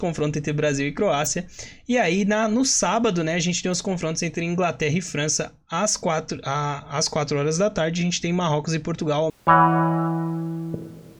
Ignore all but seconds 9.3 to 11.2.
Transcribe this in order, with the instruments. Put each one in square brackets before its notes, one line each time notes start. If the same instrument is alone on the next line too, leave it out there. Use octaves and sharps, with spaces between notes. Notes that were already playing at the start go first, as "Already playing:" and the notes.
[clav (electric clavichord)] E3 C#5 D#5 F#5